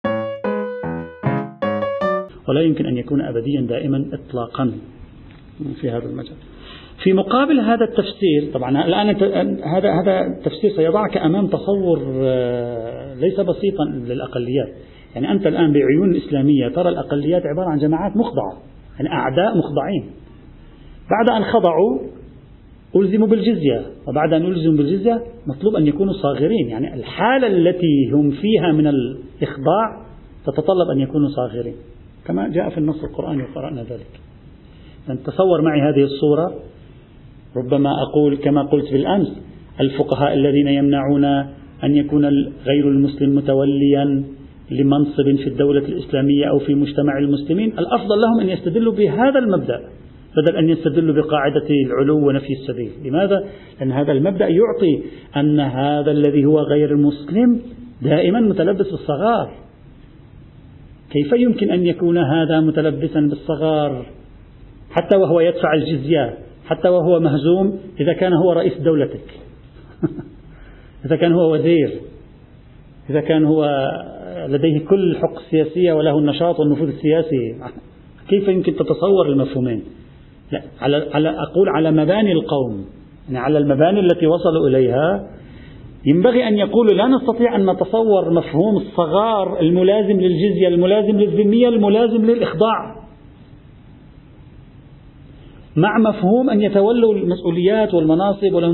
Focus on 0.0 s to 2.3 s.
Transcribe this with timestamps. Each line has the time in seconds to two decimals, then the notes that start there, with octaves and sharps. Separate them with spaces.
0.04 A2 C#5
0.44 G#3 B4
0.83 E2
1.23 C#3 E3 G#3
1.62 G#2 C#5
1.82 C#5
2.01 F#3 D5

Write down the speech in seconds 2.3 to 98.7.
ولا يمكن أن يكون أبديا دائما إطلاقا في هذا المجال. في مقابل هذا التفسير طبعا الآن هذا هذا التفسير سيضعك أمام تصور آه، ليس بسيطا للأقليات. يعني أنت الآن بعيون الإسلامية ترى الأقليات عبارة عن جماعات مخضعة. يعني أعداء مخضعين. بعد أن خضعوا ألزموا بالجزية. وبعد أن ألزموا بالجزية مطلوب أن يكونوا صاغرين. يعني الحالة التي هم فيها من الإخضاع تتطلب أن يكونوا صاغرين. كما جاء في النص القرآني وقرأنا ذلك. تصور معي هذه الصورة. ربما أقول كما قلت بالأمس الفقهاء الذين يمنعون أن يكون غير المسلم متوليا لمنصب في الدولة الإسلامية أو في مجتمع المسلمين الأفضل لهم أن يستدلوا بهذا المبدأ بدل أن يستدلوا بقاعدة العلو ونفي السبيل. لماذا؟ لأن هذا المبدأ يعطي أن هذا الذي هو غير مسلم دائما متلبس بالصغار. كيف يمكن أن يكون هذا متلبسا بالصغار؟ حتى وهو يدفع الجزية حتى وهو مهزوم إذا كان هو رئيس دولتك. إذا كان هو وزير. إذا كان هو لديه كل الحقوق السياسية وله النشاط والنفوذ السياسي كيف يمكن تتصور المفهومين؟ لا على, على أقول على مباني القوم يعني على المباني التي وصلوا إليها ينبغي أن يقولوا لا نستطيع أن نتصور مفهوم الصغار الملازم للجزية الملازم للذمية الملازم للإخضاع. مع مفهوم أن يتولوا المسؤوليات والمناصب ولهم